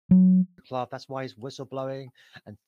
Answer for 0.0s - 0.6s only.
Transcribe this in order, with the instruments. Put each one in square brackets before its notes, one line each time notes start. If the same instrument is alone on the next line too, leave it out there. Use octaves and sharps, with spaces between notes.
[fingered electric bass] F#3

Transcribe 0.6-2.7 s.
club. That's why he's whistleblowing and